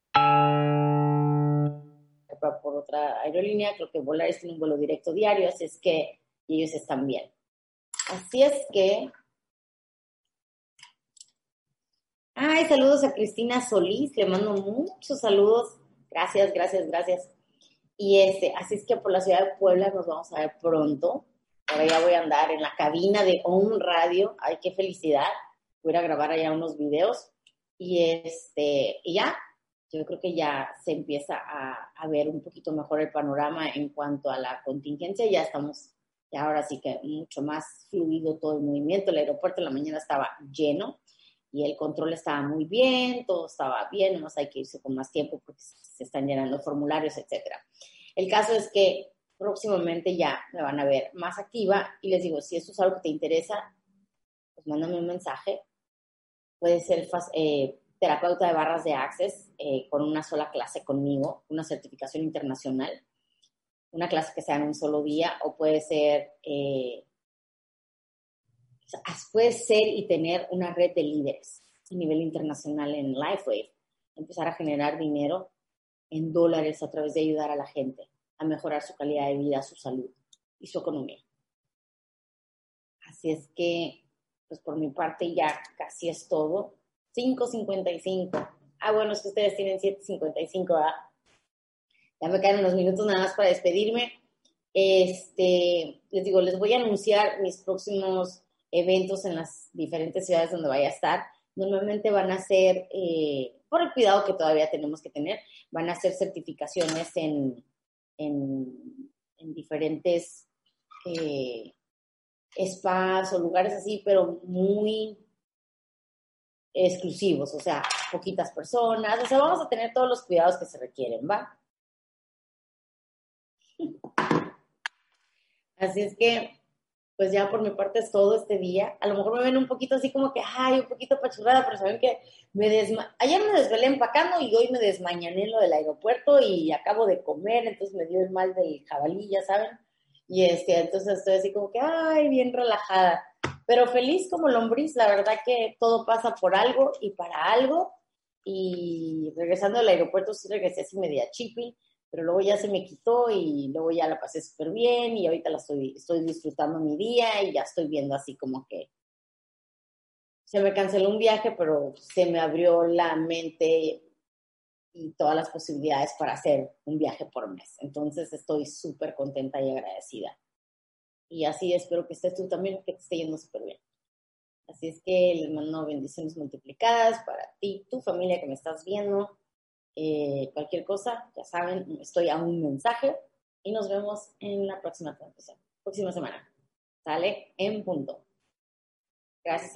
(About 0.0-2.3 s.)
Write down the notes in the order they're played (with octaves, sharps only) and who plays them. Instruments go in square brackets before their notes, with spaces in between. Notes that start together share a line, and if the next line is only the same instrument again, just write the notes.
[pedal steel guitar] D3 G#5 E6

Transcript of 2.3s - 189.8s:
comprar por otra aerolínea. Creo que Volaris tiene un vuelo directo diario, así es que ellos están bien. Así es que... Ay, saludos a Cristina Solís, le mando muchos saludos. Gracias, gracias, gracias. Y este, así es que por la ciudad de Puebla nos vamos a ver pronto. Ahora ya voy a andar en la cabina de On Radio. Ay, qué felicidad. Voy a grabar allá unos videos. Y este, y ya, yo creo que ya se empieza a, ver un poquito mejor el panorama en cuanto a la contingencia. Ya estamos, ya ahora sí que mucho más fluido todo el movimiento. El aeropuerto en la mañana estaba lleno y el control estaba muy bien, todo estaba bien, nomás hay que irse con más tiempo porque se están llenando formularios, etcétera. El caso es que próximamente ya me van a ver más activa y les digo, si eso es algo que te interesa, pues mándame un mensaje. Puede ser eh, terapeuta de barras de Access eh, con una sola clase conmigo, una certificación internacional, una clase que sea en un solo día, o puede ser eh, puede ser y tener una red de líderes a nivel internacional en LifeWave, empezar a generar dinero en dólares a través de ayudar a la gente a mejorar su calidad de vida, su salud y su economía. Así es que, pues por mi parte ya casi es todo. 5.55. Ah, bueno, es que ustedes tienen 7.55, ¿ah? Ya me quedan unos minutos nada más para despedirme. Este, les digo, les voy a anunciar mis próximos eventos en las diferentes ciudades donde vaya a estar, normalmente van a ser, eh, por el cuidado que todavía tenemos que tener, van a ser certificaciones en, en, en diferentes eh, spas o lugares así, pero muy exclusivos, o sea, poquitas personas, o sea, vamos a tener todos los cuidados que se requieren, ¿va? Así es que pues ya por mi parte es todo este día. A lo mejor me ven un poquito así como que, ay, un poquito pachurrada, pero saben que me desma ayer me desvelé empacando y hoy me desmañané en lo del aeropuerto y acabo de comer, entonces me dio el mal del jabalí, ya saben. Y este, entonces estoy así como que, ay, bien relajada. Pero feliz como lombriz, la verdad que todo pasa por algo y para algo. Y regresando al aeropuerto sí regresé así media chippy pero luego ya se me quitó y luego ya la pasé súper bien y ahorita la estoy, estoy disfrutando mi día y ya estoy viendo así como que se me canceló un viaje, pero se me abrió la mente y todas las posibilidades para hacer un viaje por mes. Entonces estoy súper contenta y agradecida. Y así espero que estés tú también, que te esté yendo súper bien. Así es que les mando bendiciones multiplicadas para ti, tu familia que me estás viendo eh, cualquier cosa, ya saben, estoy a un mensaje y nos vemos en la próxima transmisión, próxima semana. Sale en punto. Gracias